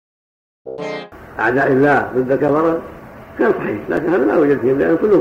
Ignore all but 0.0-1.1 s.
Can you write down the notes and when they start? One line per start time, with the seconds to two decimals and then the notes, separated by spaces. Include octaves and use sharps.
0.66 C2
0.78 F2 D3 G#3 C4